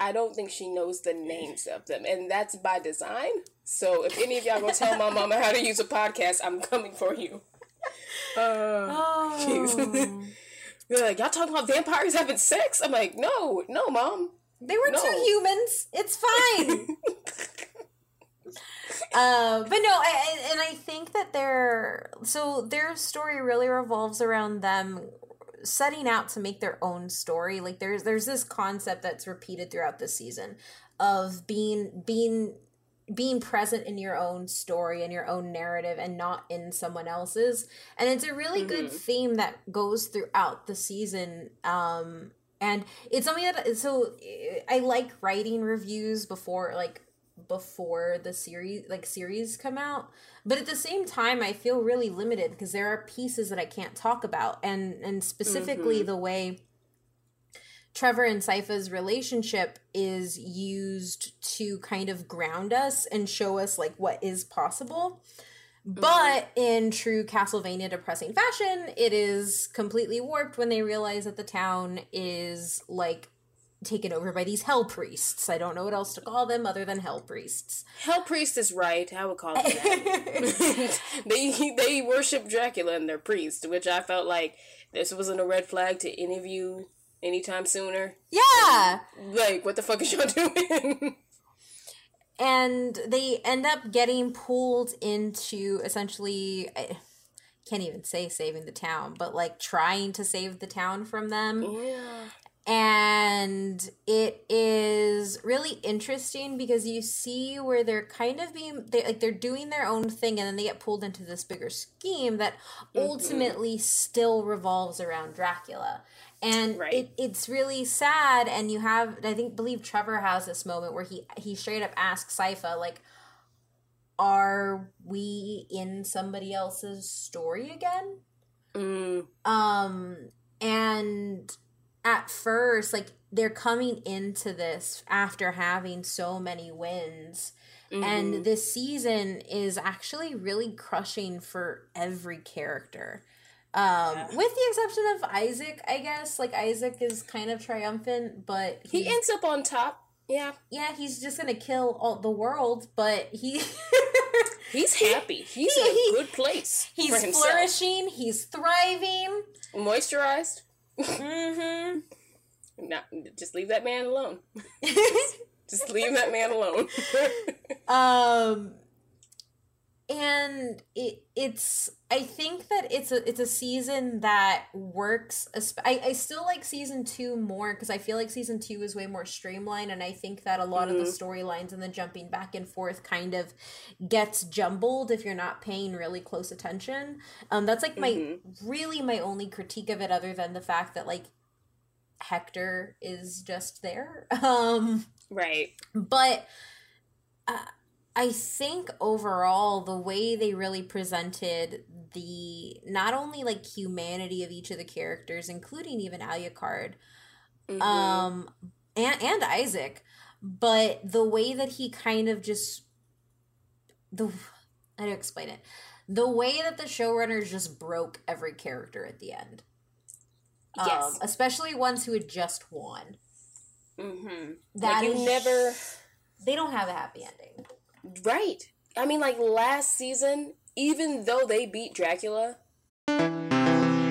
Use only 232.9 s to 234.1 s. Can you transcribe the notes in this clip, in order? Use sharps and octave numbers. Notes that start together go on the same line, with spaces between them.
D4
E3 E4
C3 C4
E3
E3